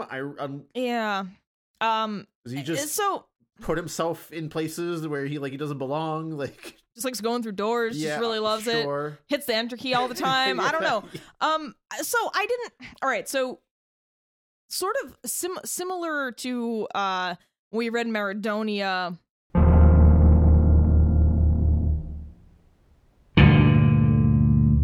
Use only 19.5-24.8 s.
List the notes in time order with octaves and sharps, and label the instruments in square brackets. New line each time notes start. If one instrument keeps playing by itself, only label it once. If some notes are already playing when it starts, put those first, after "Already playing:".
[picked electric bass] D1 D#2 F3
[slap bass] D2 G2 A#2 D3